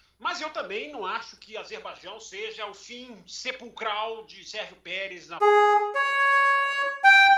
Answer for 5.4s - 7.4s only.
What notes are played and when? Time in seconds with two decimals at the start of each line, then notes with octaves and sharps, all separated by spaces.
5.41 G#4
5.95 C#5
7.04 G5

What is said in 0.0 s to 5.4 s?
Mas eu também não acho que Azerbaijão seja o fim sepulcral de Sérgio Pérez na